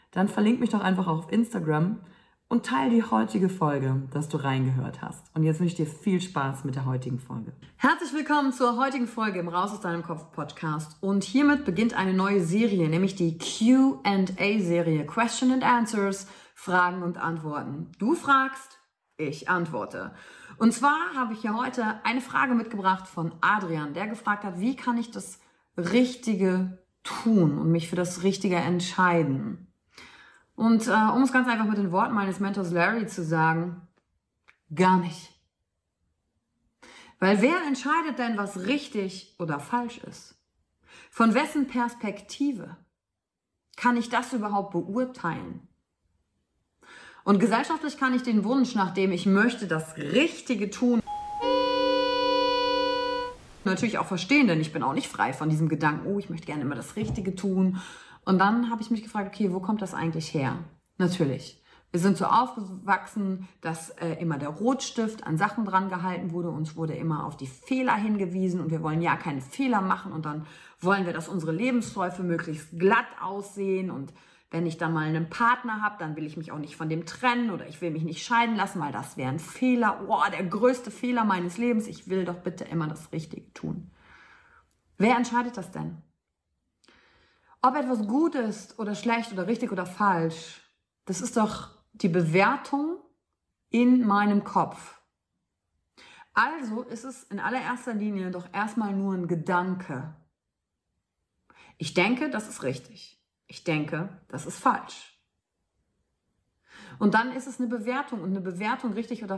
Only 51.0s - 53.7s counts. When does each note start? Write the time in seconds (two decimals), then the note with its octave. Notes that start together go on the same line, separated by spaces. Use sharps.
51.07 G#5
51.42 D4 G#4 B4 C5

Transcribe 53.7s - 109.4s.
natürlich auch verstehen, denn ich bin auch nicht frei von diesem Gedanken, oh, ich möchte gerne immer das Richtige tun. Und dann habe ich mich gefragt, okay, wo kommt das eigentlich her? Natürlich wir sind so aufgewachsen, dass äh, immer der Rotstift an Sachen dran gehalten wurde. Uns wurde immer auf die Fehler hingewiesen und wir wollen ja keine Fehler machen und dann wollen wir, dass unsere Lebensläufe möglichst glatt aussehen und wenn ich dann mal einen Partner habe, dann will ich mich auch nicht von dem trennen oder ich will mich nicht scheiden lassen, weil das wäre ein Fehler. Boah, der größte Fehler meines Lebens. Ich will doch bitte immer das Richtige tun. Wer entscheidet das denn? Ob etwas gut ist oder schlecht oder richtig oder falsch, das ist doch die Bewertung in meinem Kopf. Also ist es in allererster Linie doch erstmal nur ein Gedanke. Ich denke, das ist richtig. Ich denke, das ist falsch. Und dann ist es eine Bewertung und eine Bewertung richtig oder